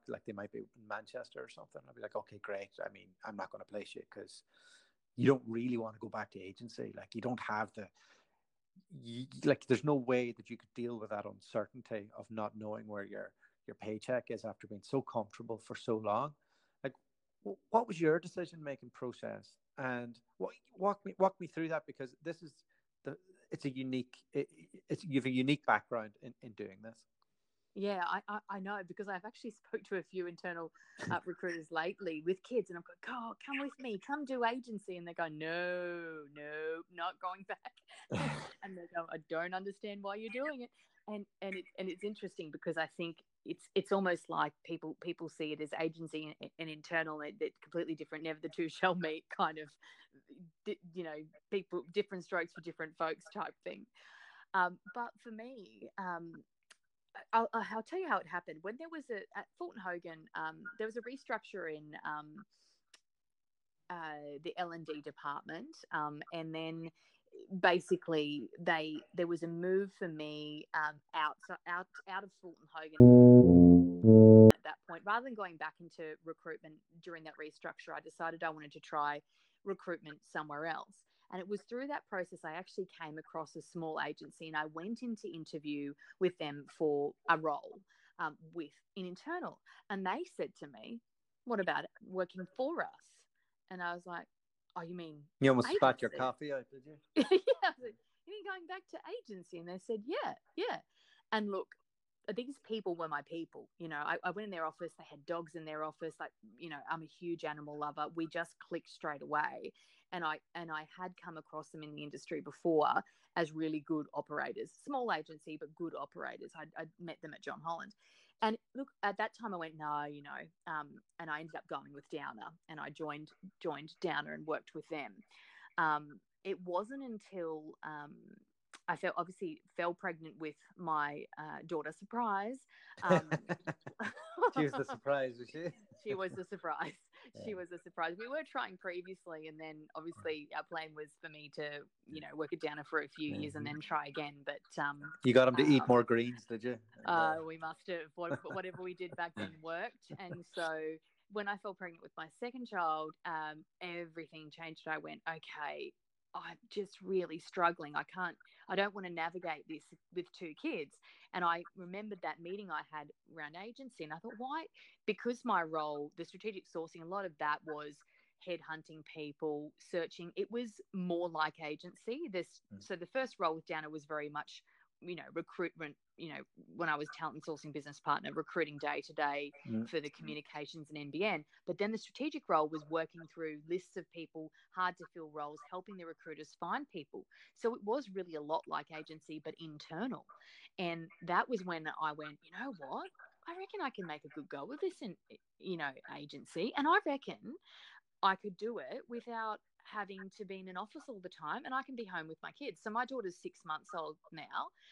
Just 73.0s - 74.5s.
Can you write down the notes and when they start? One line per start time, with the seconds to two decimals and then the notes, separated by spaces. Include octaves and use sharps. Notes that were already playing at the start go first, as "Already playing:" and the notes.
Already playing: B2
73.43 F2
74.04 A2